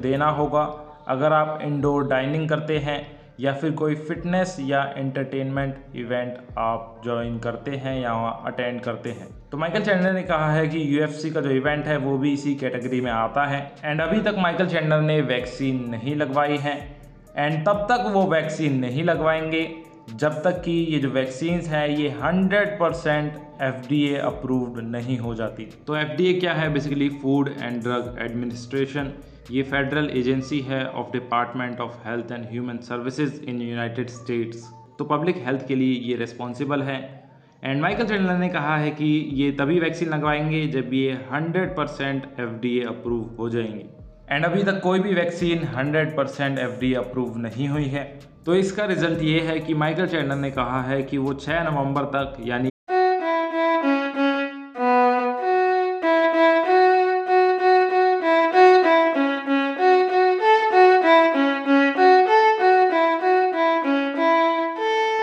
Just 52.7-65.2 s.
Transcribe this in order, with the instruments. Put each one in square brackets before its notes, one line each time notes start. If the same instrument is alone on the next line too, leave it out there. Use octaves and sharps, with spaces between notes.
[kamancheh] F#4
E4
E4
C#4
C#4
B3
F#4
E4
E4
F#4
F#4
F#4
F#4
E4
F#4
E4
C#4
C#4
F#4
F#4
A4
F#4
E4
C#4
C#4
F#4
A4
F#4
E4
F#4
E4
C#4
E4
A4